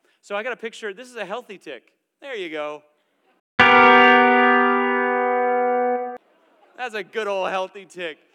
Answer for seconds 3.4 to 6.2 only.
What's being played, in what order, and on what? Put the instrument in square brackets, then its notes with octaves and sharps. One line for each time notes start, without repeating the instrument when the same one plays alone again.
[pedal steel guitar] B3 G4 A#4